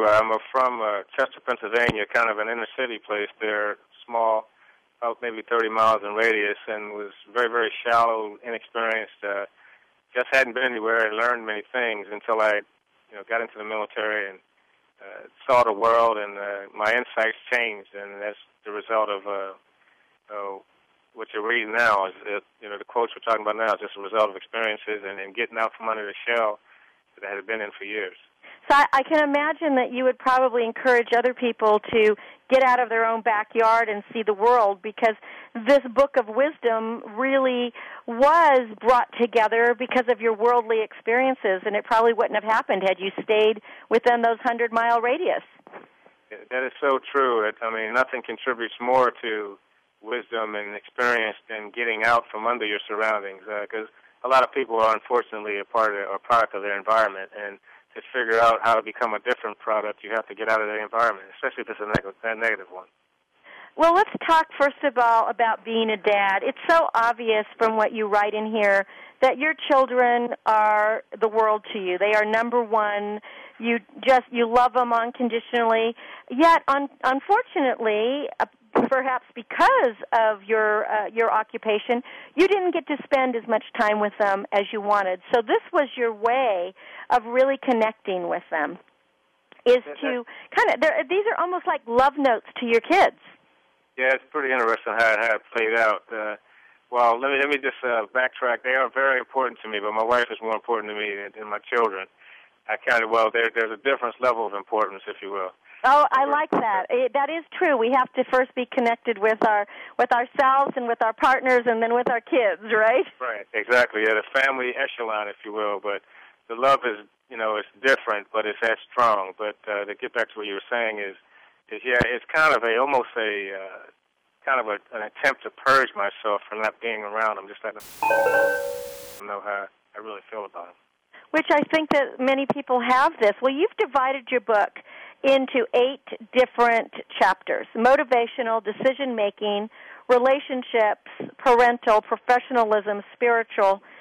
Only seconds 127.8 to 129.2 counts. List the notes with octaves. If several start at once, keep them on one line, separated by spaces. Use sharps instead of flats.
A5
C#5
G5
B4
C#5